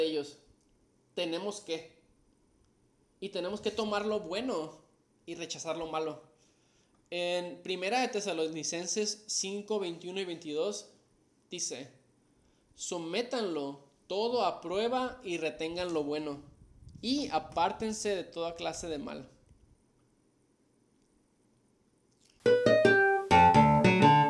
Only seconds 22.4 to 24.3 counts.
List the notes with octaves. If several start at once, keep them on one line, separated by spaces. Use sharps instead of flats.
B4
D#5
G4
F2
D2
F#3
D3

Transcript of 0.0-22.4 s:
ellos. Tenemos que. Y tenemos que tomar lo bueno y rechazar lo malo. En Primera de Tesalonicenses 5, 21 y 22 dice, sométanlo todo a prueba y retengan lo bueno, y apártense de toda clase de mal.